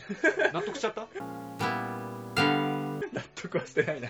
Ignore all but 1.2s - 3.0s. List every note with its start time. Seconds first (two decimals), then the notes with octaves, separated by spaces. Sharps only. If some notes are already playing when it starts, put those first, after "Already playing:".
Already playing: A#2 F3 G#3 C#4 F4
1.59 A#2 G3 B3 E4
2.36 D3 G3 B3 F5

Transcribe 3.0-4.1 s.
納得はしてないな。